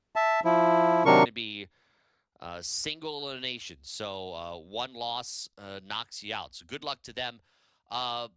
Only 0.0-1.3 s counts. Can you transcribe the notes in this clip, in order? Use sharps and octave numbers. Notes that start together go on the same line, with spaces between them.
E5 A5
F3 E4
C3 D#3 F#3 D4 A#4 C#6